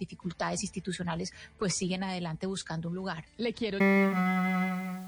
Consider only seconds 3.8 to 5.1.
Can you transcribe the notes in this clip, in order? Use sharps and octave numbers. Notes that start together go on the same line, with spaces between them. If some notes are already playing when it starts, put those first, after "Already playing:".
Already playing: G3
F#3